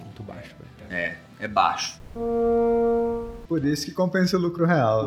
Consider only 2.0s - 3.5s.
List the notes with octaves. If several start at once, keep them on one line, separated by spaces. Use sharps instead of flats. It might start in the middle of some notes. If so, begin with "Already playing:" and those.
A#3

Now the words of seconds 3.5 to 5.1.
Por isso que compensa o lucro real.